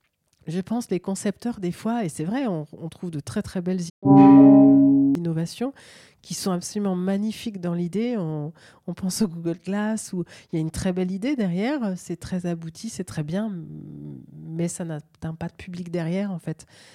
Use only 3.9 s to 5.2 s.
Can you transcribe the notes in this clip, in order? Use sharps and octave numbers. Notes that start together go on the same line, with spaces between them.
C#3 G3
G#3